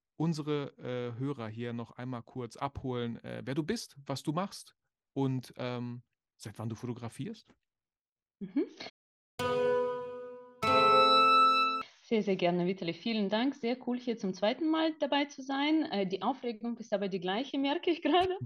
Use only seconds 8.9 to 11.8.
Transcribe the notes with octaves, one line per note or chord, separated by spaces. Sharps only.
B3
A3 C4 E6